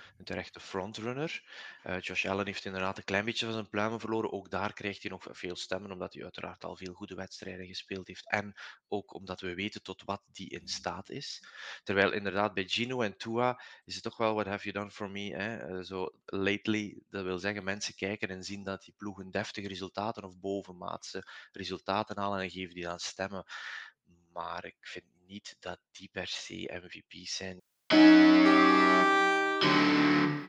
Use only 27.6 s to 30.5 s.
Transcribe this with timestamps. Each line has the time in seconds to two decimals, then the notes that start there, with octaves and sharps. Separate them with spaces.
27.91 F#3 C#4 D#4
28.45 G4
29.63 D3 F#3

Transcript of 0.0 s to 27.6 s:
een terechte frontrunner. Uh, Josh Allen heeft inderdaad een klein beetje van zijn pluimen verloren. Ook daar krijgt hij nog veel stemmen, omdat hij uiteraard al veel goede wedstrijden gespeeld heeft. En ook omdat we weten tot wat die in staat is. Terwijl inderdaad bij Gino en Tua is het toch wel what have you done for me? Hè? Uh, zo lately, dat wil zeggen mensen kijken en zien dat die ploegen deftige resultaten of bovenmaatse resultaten halen en geven die dan stemmen. Maar ik vind niet dat die per se MVP's zijn.